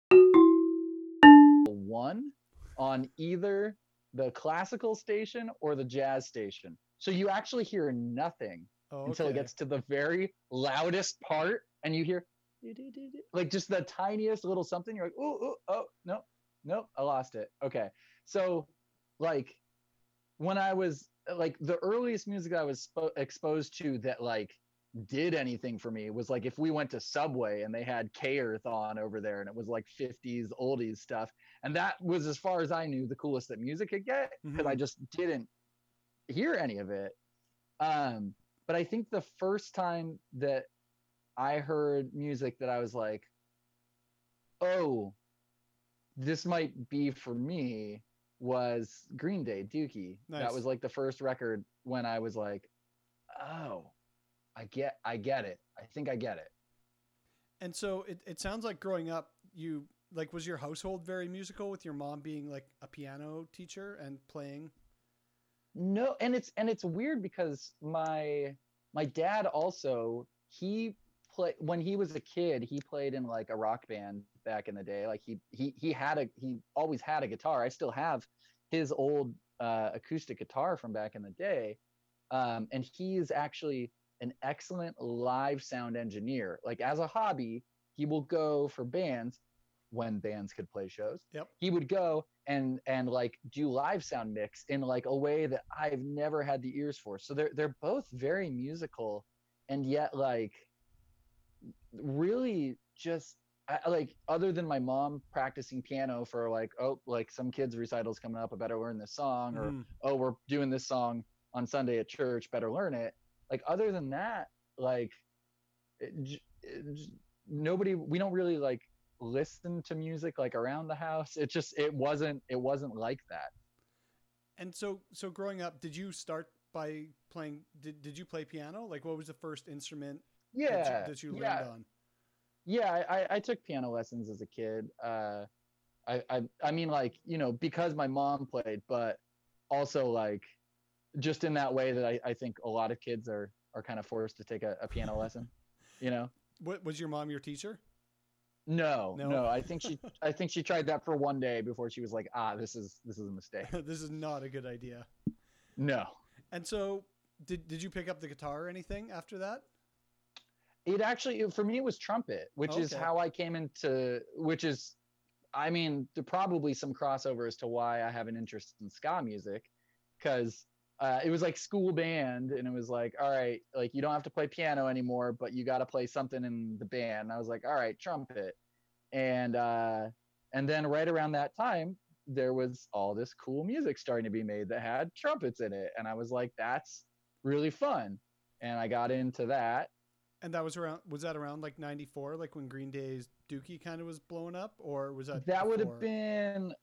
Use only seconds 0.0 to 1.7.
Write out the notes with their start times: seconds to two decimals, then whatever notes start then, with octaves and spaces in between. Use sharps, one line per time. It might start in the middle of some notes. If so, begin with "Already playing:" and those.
0.11 F#4
0.34 E4
1.23 D4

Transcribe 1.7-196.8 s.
one on either the classical station or the jazz station. So you actually hear nothing Oh, until it gets to the very loudest part and you hear like just the tiniest little something. You're like, ooh oh, no, no, I lost it. Okay. So, like, when I was like the earliest music I was spo- exposed to that like did anything for me was like if we went to Subway and they had K Earth on over there and it was like 50s oldies stuff. And that was as far as I knew the coolest that music could get because I Mhm. just didn't hear any of it. Um, but I think the first time that I heard music that I was like, oh, this might be for me was Green Day, Dookie. Nice. That was like the first record when I was like, oh, I get I get it. I think I get it. And so it, it sounds like growing up, you like was your household very musical with your mom being like a piano teacher and playing? No, and it's and it's weird because my my dad also he play when he was a kid he played in like a rock band back in the day like he he he had a he always had a guitar i still have his old uh, acoustic guitar from back in the day um, and he's actually an excellent live sound engineer like as a hobby he will go for bands when bands could play shows Yep. he would go and and like do live sound mix in like a way that i've never had the ears for so they're they're both very musical and yet like really just I, like other than my mom practicing piano for like oh like some kids recitals coming up i better learn this song or Mhm. oh we're doing this song on sunday at church better learn it like other than that like it, it nobody we don't really like listen to music like around the house. It just it wasn't it wasn't like that. And so so growing up, did you start by playing did, did you play piano? Like what was the first instrument yeah that you, that you learned on? yeah I, I- I took piano lessons as a kid. Uh I, I i mean like you know because my mom played but also like just in that way that i, I think a lot of kids are are kind of forced to take a, a piano lesson you know What was your mom your teacher? no, No? no i think she i think she tried that for one day before she was like ah this is this is a mistake this is not a good idea. no And so did did you pick up the guitar or anything after that? it actually for me it was trumpet which is how i came into which is i mean there probably some crossover as to why i have an interest in ska music because uh, it was like school band and it was like all right like you don't have to play piano anymore but you got to play something in the band. And i was like all right trumpet. And uh and then right around that time there was all this cool music starting to be made that had trumpets in it and i was like that's really fun. And i got into that. And that was around was that around like 94 like when Green Day's Dookie kind of was blowing up or was that that would have been